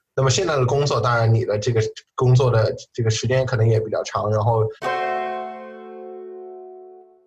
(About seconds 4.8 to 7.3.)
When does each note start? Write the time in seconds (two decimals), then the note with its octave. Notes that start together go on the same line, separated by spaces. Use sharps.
4.82 A3 F#4 G4 C5